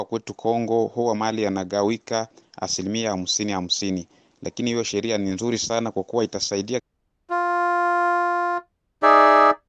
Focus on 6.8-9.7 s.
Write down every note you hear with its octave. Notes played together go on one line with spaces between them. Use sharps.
F4
D#4 G#4 D5 E5